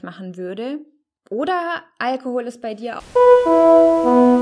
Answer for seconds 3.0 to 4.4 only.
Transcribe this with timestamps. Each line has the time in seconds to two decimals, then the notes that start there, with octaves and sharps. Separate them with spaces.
3.16 B4
3.46 E4
4.05 B3